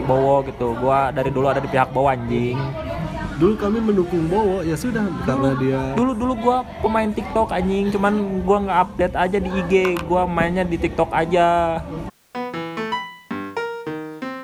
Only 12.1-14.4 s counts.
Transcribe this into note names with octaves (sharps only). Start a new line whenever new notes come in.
B3
E3
A3
B5
G2
A#4
D#3
C4